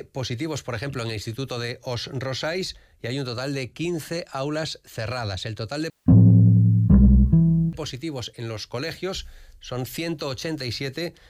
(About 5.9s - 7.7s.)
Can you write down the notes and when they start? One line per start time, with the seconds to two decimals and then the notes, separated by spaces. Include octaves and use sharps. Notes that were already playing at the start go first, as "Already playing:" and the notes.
6.08 A2 F3 F#3 C4
6.90 B1 F#2 G3 G#3
7.33 E3